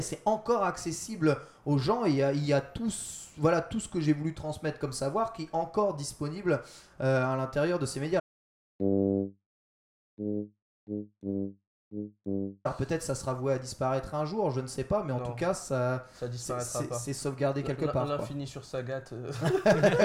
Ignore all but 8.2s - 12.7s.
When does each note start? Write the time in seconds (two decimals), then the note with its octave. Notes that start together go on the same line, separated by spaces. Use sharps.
8.80 G2
10.19 G#2
10.89 G#2
11.23 G2
11.92 G#2
12.26 G2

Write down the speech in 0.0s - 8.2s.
Et c'est encore accessible aux gens. Et il y y a tous voilà tout ce que j'ai voulu transmettre comme savoir qui est encore disponible euh, à l'intérieur de ces médias.